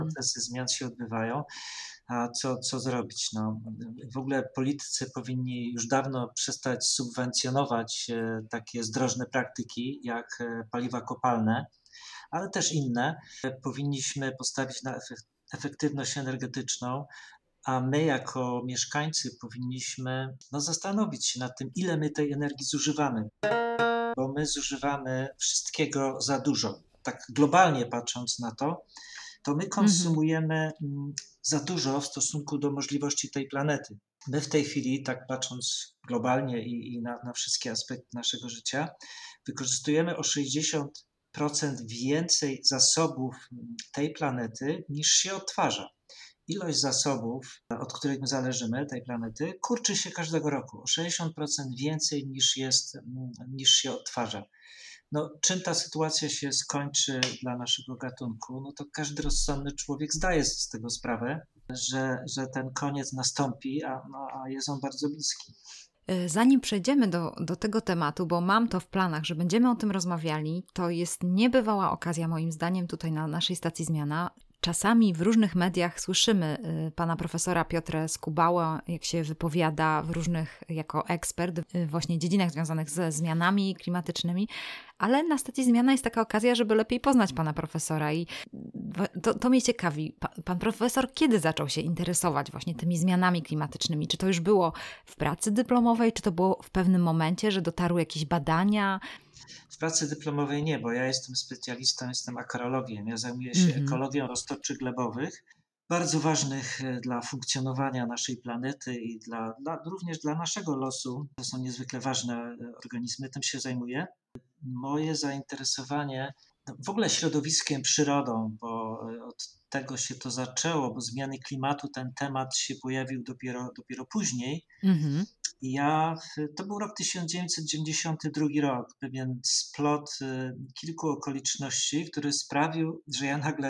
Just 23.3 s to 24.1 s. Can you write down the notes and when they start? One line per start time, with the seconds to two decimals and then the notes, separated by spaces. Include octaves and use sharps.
23.43 G#3
23.51 A#3
23.79 A#3